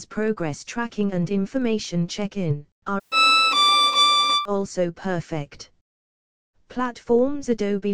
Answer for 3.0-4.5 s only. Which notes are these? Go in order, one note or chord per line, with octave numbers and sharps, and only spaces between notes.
E6
D6
D6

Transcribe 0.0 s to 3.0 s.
progress tracking and information check-in, are